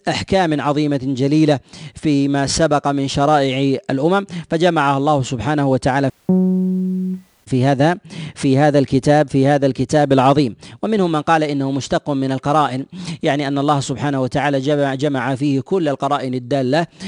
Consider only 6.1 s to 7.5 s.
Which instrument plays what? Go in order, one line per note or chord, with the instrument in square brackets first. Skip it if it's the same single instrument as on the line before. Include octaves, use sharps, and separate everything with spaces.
[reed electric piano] F#3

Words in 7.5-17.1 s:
في هذا في هذا الكتاب في هذا الكتاب العظيم. ومنهم من قال إنه مشتق من القرائن يعني أن الله سبحانه وتعالى جمع جمع فيه كل القرائن. الدالة